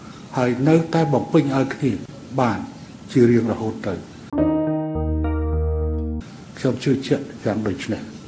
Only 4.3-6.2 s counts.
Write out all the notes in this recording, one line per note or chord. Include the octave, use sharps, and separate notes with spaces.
D4
D#3 D#4
D#3
D#2
A#3
D#2
D#2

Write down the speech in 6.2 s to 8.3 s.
ខ្ញុំជឿជាក់យ៉ាងដូចនេះ